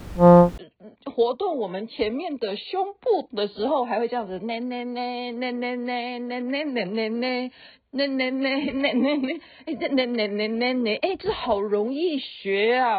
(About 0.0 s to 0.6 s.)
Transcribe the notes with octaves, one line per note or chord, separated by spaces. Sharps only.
F3